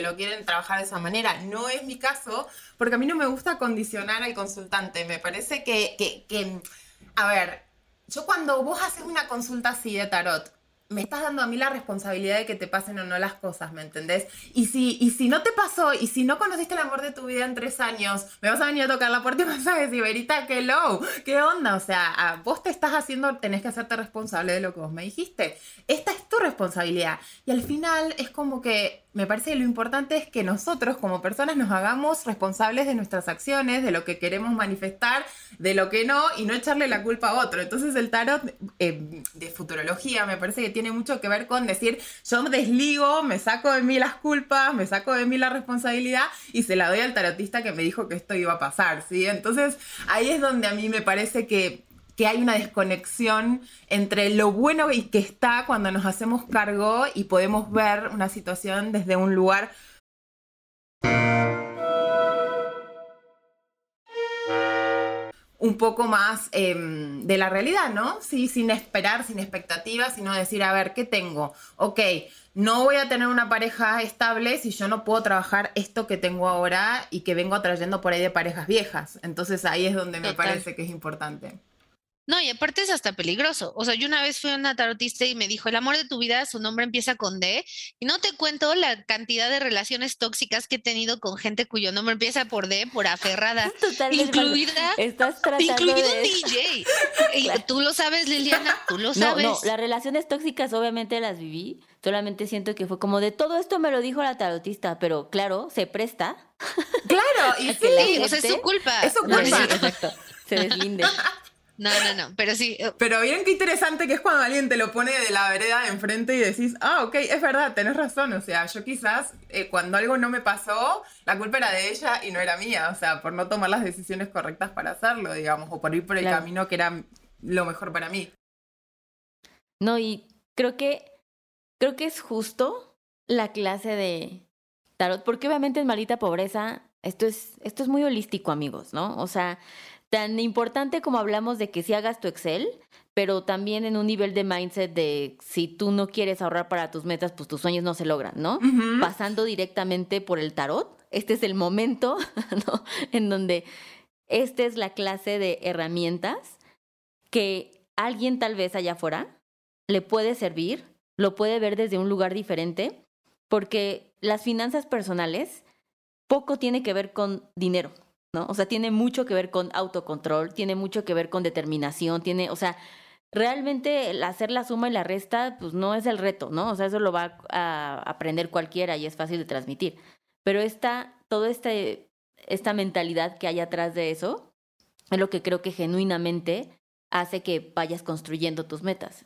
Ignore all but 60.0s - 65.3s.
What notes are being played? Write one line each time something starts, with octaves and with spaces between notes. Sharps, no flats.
A#2 D4 D#4 F4
B4 E5
A#4
A2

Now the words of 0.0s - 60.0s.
lo quieren trabajar de esa manera. No es mi caso, porque a mí no me gusta condicionar al consultante. Me parece que, que a ver, yo cuando vos haces una consulta así de tarot, me estás dando a mí la responsabilidad de que te pasen o no las cosas, ¿me entendés? Y si, y si no te pasó, y si no conociste el amor de tu vida en tres años, me vas a venir a tocar la puerta y vas a decir, Verita, qué low, qué onda, o sea, vos te estás haciendo, tenés que hacerte responsable de lo que vos me dijiste. Esta es tu responsabilidad. Y al final es como que me parece que lo importante es que nosotros como personas nos hagamos responsables de nuestras acciones, de lo que queremos manifestar, de lo que no, y no echarle la culpa a otro. Entonces el tarot eh, de futurología me parece que tiene mucho que ver con decir, yo desligo, me saco de mí las culpas, me saco de mí la responsabilidad y se la doy al tarotista que me dijo que esto iba a pasar, ¿sí? Entonces ahí es donde a mí me parece que que hay una desconexión entre lo bueno y que está cuando nos hacemos cargo y podemos ver una situación desde un lugar